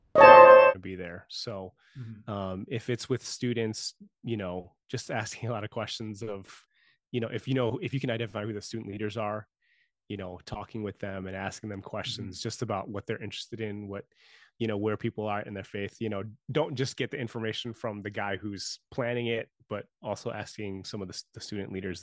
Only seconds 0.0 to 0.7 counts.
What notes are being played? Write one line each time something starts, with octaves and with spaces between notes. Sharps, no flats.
C5 C#5 D#5 A5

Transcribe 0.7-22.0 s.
to be there. So mm-hmm. um, if it's with students, you know, just asking a lot of questions of, you know, if you know, if you can identify who the student leaders are, you know, talking with them and asking them questions mm-hmm. just about what they're interested in, what, you know, where people are in their faith, you know, don't just get the information from the guy who's planning it, but also asking some of the, the student leaders